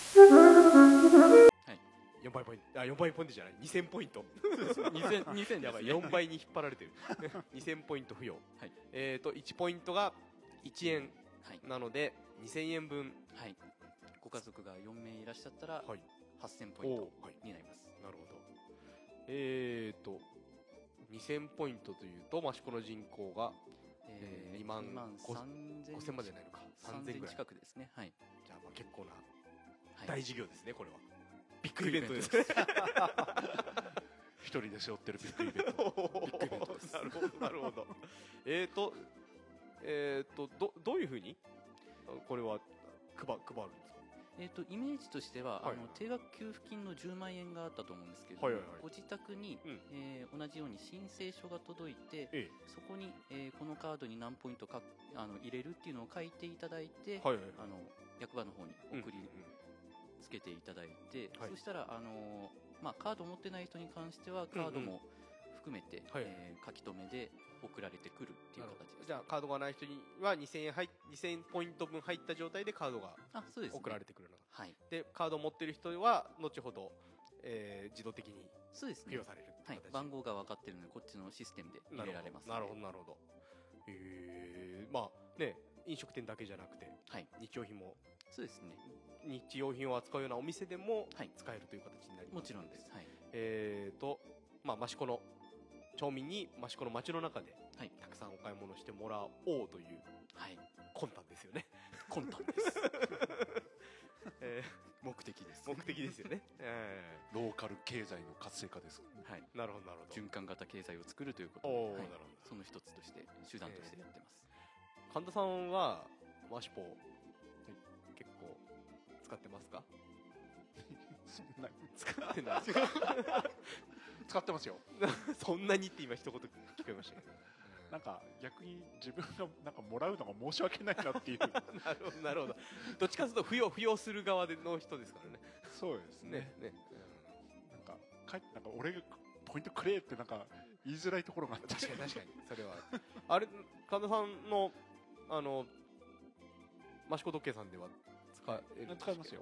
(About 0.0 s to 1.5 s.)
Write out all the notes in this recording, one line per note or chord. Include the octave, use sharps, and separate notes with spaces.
G4
C#4
E4
F4
F4
E4
C#4
E4
F4
C#4
E4
A#4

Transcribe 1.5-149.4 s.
はい。4倍ポイントあ4倍ポイントじゃない2000ポイント。2000 2000やばいですね。4倍に引っ張られてる。2000ポイント付与、はい。えー、と1ポイントが 1円 はい。なので2000円分。はい ご家族が4名いらっしゃったらはい。8000ポイント になります。なるほど。えーと 2000ポイントというと益子の人口が えー2万2万ご3000 5000までないのか。3000 3000ぐらい。近くですね。はい。じゃあまあ結構なはい。大事業ですねこれは。ビッグイベントです。一人で背負ってるビッグイベント。ビッグイベントです。なるほどなるほど。えーとえーとどどういうふうに？あこれは配配るんですか？えー、とイメージとしては、はい。あの定額給付金の10万円があったと思うんですけど、はいはいはい。ご自宅に、うん。えー同じように申請書が届いてえそこに、えーこのカードに何ポイントかあの入れるっていうのを書いていただいて、はいはいはい。あの役場の方に送りうんうん。つけていただいて、はい。そしたら、あのーまあ、カードを持ってない人に関してはカードも含めて、はい。えー書き留めで 送られてくるっていう形です、じゃあカードがない人には2000円入っ2000ポイント分入った状態でカードがあそうです、ね、送られてくるのが。はい。でカードを持ってる人は後ほど、えー自動的にそうですね。付与されるってはい。形、番号が分かってるのでこっちのシステムで入れられますなるほどなるほど。えー、まあね飲食店だけじゃなくてはい。日用品もそうですね。日用品を扱うようなお店でもはい。使えるという形になります。もちろんです。はい。えーとまあ益子の町民に益子の街の中ではい。たくさんお買い物してもらおうというはい。魂胆ですよね、魂胆です。え目的です。ー目的ですよね、えローカル経済の活性化です。はい。ーなるほどなるほど。循環型経済を作るということで、はい。おーなるほど。その一つとして手段としてやってます、神田さんはマシポ結構使ってますか？そんな使ってない使ってますよ。そんなにって今一言聞こえましたけど。なんか逆に自分がなんかもらうのが申し訳ないなっていう。なるほどなるほど。どっちかというと付与付与する側での人ですからね。そうですね。ねね、なんかかえなんか俺がポイントくれってなんか言いづらいところがあって確かに確かにそれは。あれ神田さんのあの益子時計さんでは使える使えますよ。